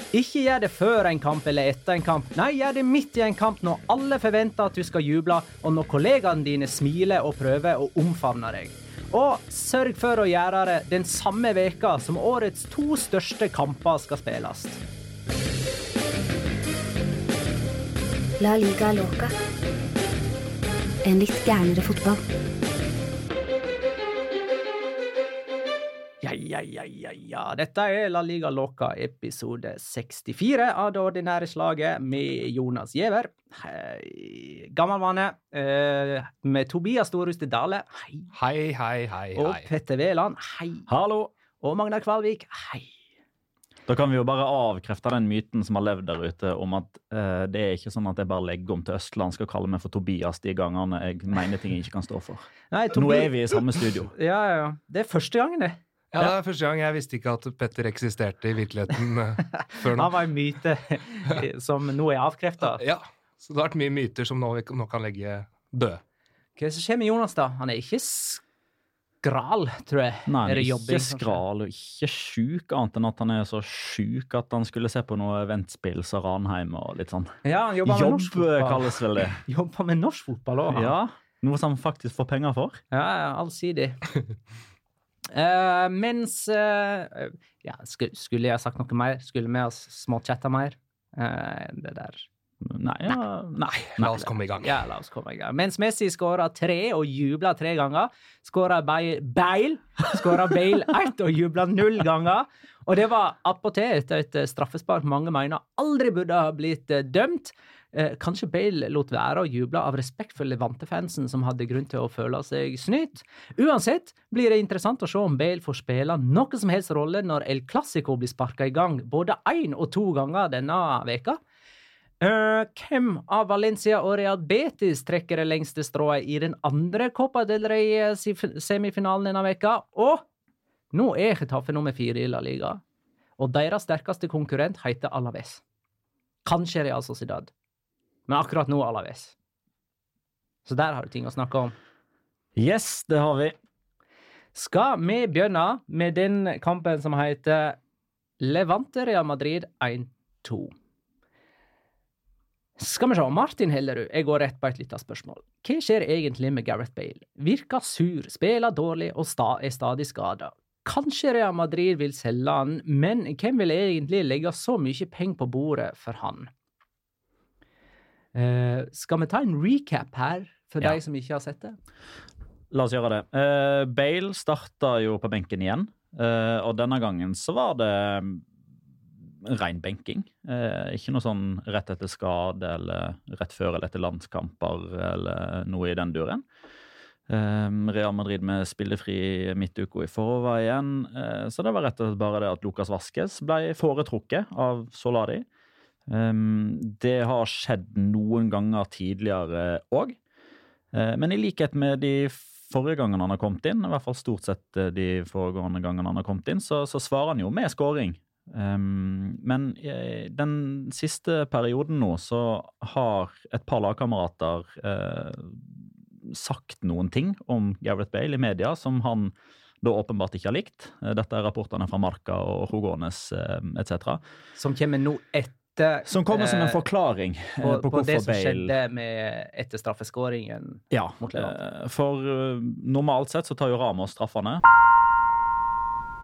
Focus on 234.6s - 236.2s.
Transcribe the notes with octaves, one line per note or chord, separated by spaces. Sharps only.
A#5 C6 F6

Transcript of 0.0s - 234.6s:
Ikke gjør det før en kamp eller etter en kamp. Nei, gjør det midt i en kamp når alle forventer at du skal juble, og når kollegaene dine smiler og prøver å omfavne deg. Og sørg for å gjøre det den samme veka som årets to største kamper skal spilles. La liga loca. En litt gærnere fotball. Ja, ja, ja, ja. Dette er La Liga Loca episode 64 av det ordinære slaget med Jonas Giæver. Gammel vane. eh, med Tobias Storhuste Dale. Hei. Hei, hei, hei. Og. Petter Wæland. Hei. Hallo! Og Magnar Kvalvik. Hei. Da kan vi jo bare avkrefte den myten som har levd der ute om at uh, det er ikke sånn at jeg bare legger om til østlandsk og kaller meg for Tobias de gangene jeg mener ting jeg ikke kan stå for. Nei, Nå er vi i samme studio. Ja, ja, ja. Det er første gangen, det. Ja, det er første gang jeg visste ikke at Petter eksisterte i virkeligheten eh, før nå. Han var en myte som nå er avkrefta. Ja, så det har vært mye myter som nå, vi nå kan legge døde. Hva er det som skjer med Jonas, da? Han er ikke skral, tror jeg. Nei, er det ikke jobbing, kanskje? skral og ikke sjuk, annet enn at han er så sjuk at han skulle se på noe eventspill som Ranheim og litt sånn. Ja, han jobber med Jobb norsk fotball. kalles vel det. Jobber med norsk fotball òg, han. Ja, Noe som han faktisk får penger for. Ja, ja, allsidig. Eh, mens uh, Ja, skulle, skulle jeg sagt noe mer? Skulle vi ha småchatta mer? Uh, det der Nei, ja, nei. La oss komme i gang. Ja, la oss komme i gang. Mens Messi skåra tre og jubla tre ganger, skåra Bale Skåra Bale ett og jubla null ganger. Og det var attpåtil et straffespark mange mener aldri burde ha blitt dømt. Eh, kanskje Bale lot være å juble av respekt for Levante-fansen som hadde grunn til å føle seg snytt. Uansett blir det interessant å se om Bale får spille noe som helst rolle når El Clásico blir sparka i gang både én og to ganger denne veka. Eh, hvem av Valencia og Real Betis trekker det lengste strået i den andre Copa del Rey-semifinalen denne veka? Og nå er Chetaffe nummer fire i La Liga, og deres sterkeste konkurrent heter Alaves. Kanskje Real Sociedad, men akkurat nå Alaves. Så der har du ting å snakke om. Yes, det har vi. Skal vi begynne med den kampen som heter Levante Real Madrid 1-2? Skal vi se, Martin Hellerud, jeg går rett på et lite spørsmål. Hva skjer egentlig med Gareth Bale? Virker sur, spiller dårlig og sta er stadig skada. Kanskje Real Madrid vil selge han, men hvem vil egentlig legge så mye penger på bordet for han? Eh, skal vi ta en recap her, for Ja. deg som ikke har sett det? La oss gjøre det. Eh, Bale starta jo på benken igjen, eh, og denne gangen så var det mm, ren benking. Eh, ikke noe sånn rett etter skade eller rett før eller etter landskamper eller noe i den duren. Eh, Real Madrid med spillefri midtuke i forveien. Eh, så det var rett og slett bare det at Lucas Vasques ble foretrukket av Solari. Um, det har skjedd noen ganger tidligere òg. Eh, Men i likhet med de forrige gangene han har kommet inn, i hvert fall stort sett eh, de foregående gangene han har kommet inn, så, så svarer han jo med scoring. Um, men i den siste perioden nå så har et par lagkamerater uh, sagt noen ting om Gareth Bale i media som han da åpenbart ikke har likt. Eh, Dette er rapportene fra Marca og Rogones uh, etc. Som kommer nå etter Som kommer som en eh, forklaring på, på, på, på det som Bale skjedde med etter straffeskåringen. Ja, mot Levante. eh, for eh, normalt sett så tar jo Ramos straffene.